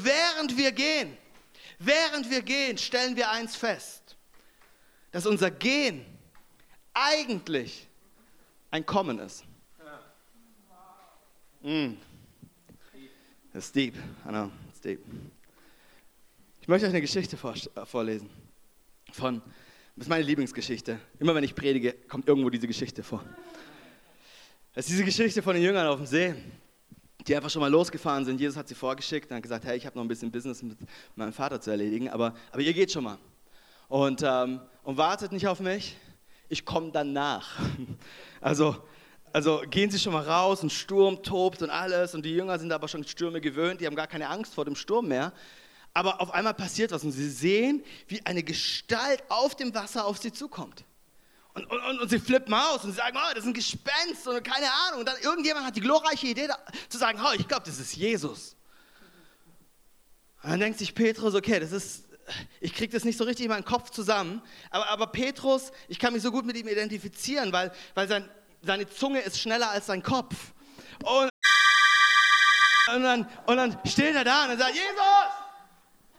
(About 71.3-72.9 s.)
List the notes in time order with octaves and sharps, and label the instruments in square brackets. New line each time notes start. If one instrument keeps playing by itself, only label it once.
[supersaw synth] D6 G6 G#6 A#6 B6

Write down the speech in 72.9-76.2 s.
und, dann, und dann steht er da und sagt, Jesus,